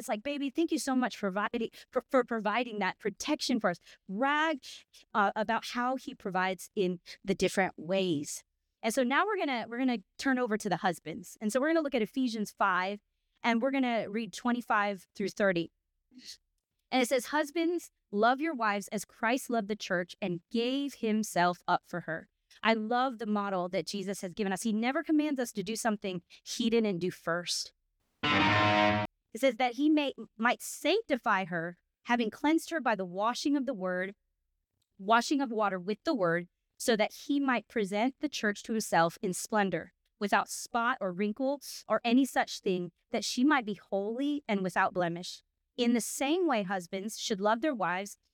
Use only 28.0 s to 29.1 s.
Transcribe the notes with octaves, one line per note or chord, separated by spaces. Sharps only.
D3
G2
D#3
G#2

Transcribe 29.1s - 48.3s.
It says that he may might sanctify her, having cleansed her by the washing of the word, washing of water with the word, so that he might present the church to himself in splendor, without spot or wrinkle or any such thing, that she might be holy and without blemish. In the same way, husbands should love their wives